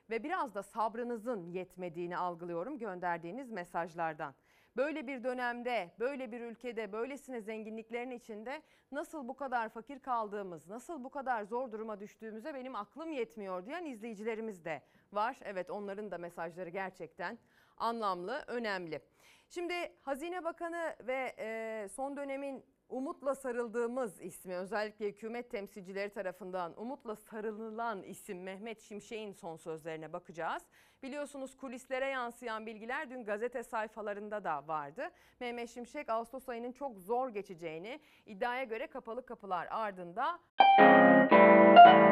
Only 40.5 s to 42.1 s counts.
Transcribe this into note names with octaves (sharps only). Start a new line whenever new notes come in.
G5
F2 C#3 F3 G#3
A2 E3 G3
F5
A2 E3 G3 F#5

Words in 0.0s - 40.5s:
ve biraz da sabrınızın yetmediğini algılıyorum gönderdiğiniz mesajlardan. Böyle bir dönemde, böyle bir ülkede, böylesine zenginliklerin içinde nasıl bu kadar fakir kaldığımız, nasıl bu kadar zor duruma düştüğümüze benim aklım yetmiyor diyen izleyicilerimiz de var. Evet onların da mesajları gerçekten anlamlı, önemli. Şimdi Hazine Bakanı ve son dönemin umutla sarıldığımız ismi özellikle hükümet temsilcileri tarafından umutla sarılılan isim Mehmet Şimşek'in son sözlerine bakacağız. Biliyorsunuz kulislere yansıyan bilgiler dün gazete sayfalarında da vardı. Mehmet Şimşek Ağustos ayının çok zor geçeceğini iddiaya göre kapalı kapılar ardında